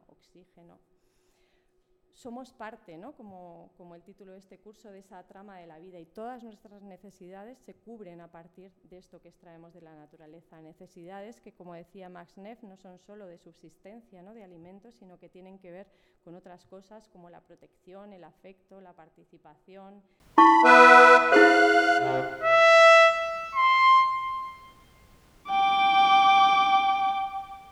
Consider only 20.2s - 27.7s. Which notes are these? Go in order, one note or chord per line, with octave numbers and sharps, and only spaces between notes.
E4 A5 B5 C#6
B3 B4 E5
E4 G#4 C5 F5 F#6
C3
E5
C6
G5 D6